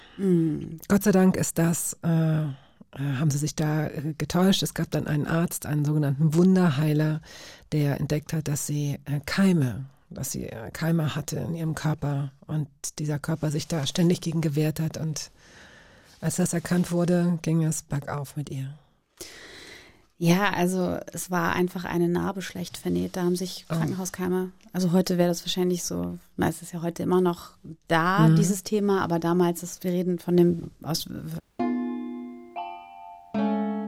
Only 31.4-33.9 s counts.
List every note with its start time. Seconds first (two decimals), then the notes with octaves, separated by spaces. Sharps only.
31.59 B3 D#4 F4
32.56 F5 G5 A5
33.34 G#3 A3 C#4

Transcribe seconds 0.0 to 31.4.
Mhm. Gott sei Dank ist das äh, äh, haben sie sich da äh, getäuscht. Es gab dann einen Arzt, einen sogenannten Wunderheiler, der entdeckt hat, dass sie äh, Keime, dass sie Keime hatte in ihrem Körper und dieser Körper sich da ständig gegen gewehrt hat. Und als das erkannt wurde, ging es bergauf mit ihr. Ja, also es war einfach eine Narbe schlecht vernäht. Da haben sich oh. Krankenhauskeime, also heute wäre das wahrscheinlich so, na, es ist ja heute immer noch da, mhm. dieses Thema, aber damals, das, wir reden von dem, aus,